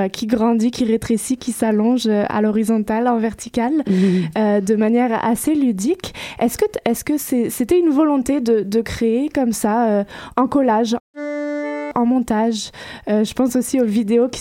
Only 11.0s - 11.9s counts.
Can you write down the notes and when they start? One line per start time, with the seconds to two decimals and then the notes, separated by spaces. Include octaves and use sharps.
11.16 D4
11.63 A4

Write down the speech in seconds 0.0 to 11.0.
euh, qui grandit, qui rétrécit, qui s'allonge euh, à l'horizontale, en verticale. Mm. Euh, de manière assez ludique. Est-ce que est-ce que c'était une volonté de, de, créer comme ça euh, en collage,